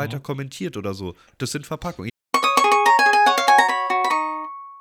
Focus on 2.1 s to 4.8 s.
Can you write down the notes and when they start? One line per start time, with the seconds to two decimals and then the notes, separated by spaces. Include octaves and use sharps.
2.34 C#6
2.43 C#5 D#6
2.57 C#6
2.64 G#4
2.72 C#6
2.86 C#5 A#5
2.99 G#5
3.06 G#4
3.13 G#5
3.26 C#5 F#5
3.38 F5
3.47 F#4 G#5
3.58 A#5
3.68 C#5 B5
3.90 F#4
4.04 B5
4.10 D#4 C#6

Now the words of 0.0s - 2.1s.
weiter kommentiert oder so. Das sind Verpackungen.